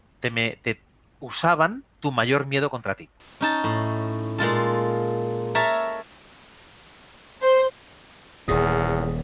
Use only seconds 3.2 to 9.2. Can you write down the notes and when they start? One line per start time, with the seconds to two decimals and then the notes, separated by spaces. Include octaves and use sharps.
3.41 C#4 D#4 A5
3.64 A2
4.38 A#2 G#3 F4 A4
5.55 A4 A#4 C#5 E5 A5 A#5
7.41 C5
8.48 D#1 E2 A#2 G#4